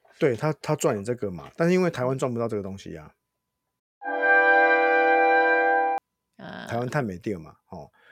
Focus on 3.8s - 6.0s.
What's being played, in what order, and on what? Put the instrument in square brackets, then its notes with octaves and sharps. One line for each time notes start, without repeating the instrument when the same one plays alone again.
[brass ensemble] D4 E4 B4 D5 F5 G5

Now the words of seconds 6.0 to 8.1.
台湾太没电嘛，哦，